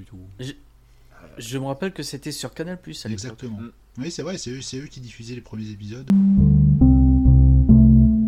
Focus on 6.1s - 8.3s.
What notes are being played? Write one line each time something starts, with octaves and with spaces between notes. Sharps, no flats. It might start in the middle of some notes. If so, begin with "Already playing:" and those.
Already playing: G3
D2 D3
C2 C3 C4
C2 C3
C2 C3 A3